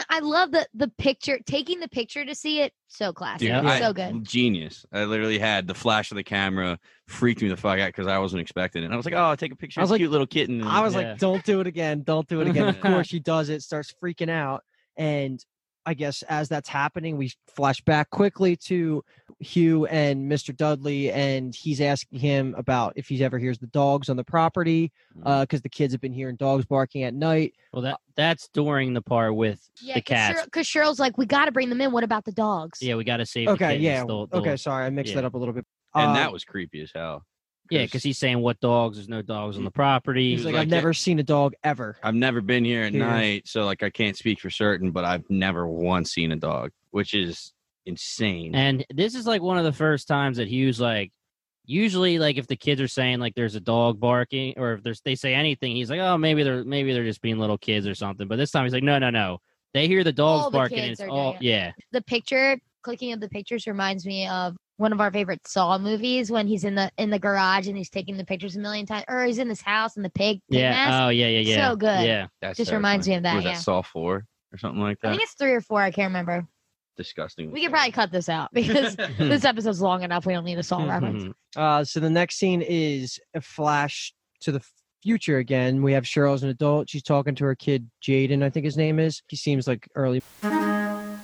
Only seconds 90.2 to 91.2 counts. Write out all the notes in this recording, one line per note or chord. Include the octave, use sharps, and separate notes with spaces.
G#3
D#4
G#3